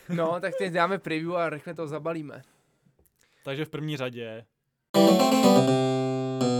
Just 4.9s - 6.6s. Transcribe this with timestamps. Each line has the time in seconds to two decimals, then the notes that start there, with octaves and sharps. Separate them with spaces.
4.95 E3 G3
5.07 F#3 A3
5.19 A3 C4
5.32 A3 C4
5.43 G3 B3
5.56 C3
5.68 C3
6.41 B2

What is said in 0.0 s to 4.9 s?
No, tak teď dáme preview a rychle to zabalíme. Takže v první řadě